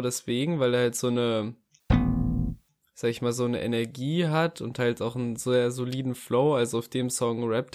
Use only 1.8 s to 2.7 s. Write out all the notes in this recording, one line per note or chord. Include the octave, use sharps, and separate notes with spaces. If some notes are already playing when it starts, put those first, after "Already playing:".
D#1 A1 B3